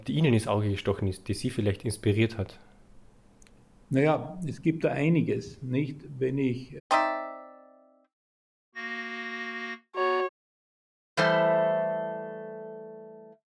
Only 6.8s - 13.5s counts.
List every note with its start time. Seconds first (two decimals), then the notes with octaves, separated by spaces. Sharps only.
6.91 C4 D#4 D5 E5
8.75 A#3 F#4 A#6
9.96 B3 F#4 C#5 A#5
11.17 E3 G3 A3 A4 C5 E5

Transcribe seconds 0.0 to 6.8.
die Ihnen ins Auge gestochen ist, die Sie vielleicht inspiriert hat? Naja, es gibt da einiges, nicht? Wenn ich,